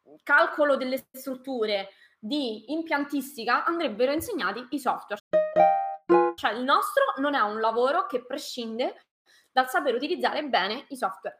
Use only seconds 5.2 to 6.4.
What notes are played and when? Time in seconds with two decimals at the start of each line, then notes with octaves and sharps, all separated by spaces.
5.33 D#5
5.56 D#5 F5 G5
6.09 F4 B4 G#5